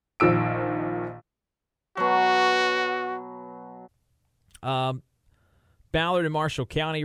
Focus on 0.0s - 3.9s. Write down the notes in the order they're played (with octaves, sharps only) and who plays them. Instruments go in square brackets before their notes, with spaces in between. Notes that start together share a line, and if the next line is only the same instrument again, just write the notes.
[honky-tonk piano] A#1 D#3 F3 E6 D7
[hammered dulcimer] B2 F#3 [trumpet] F#4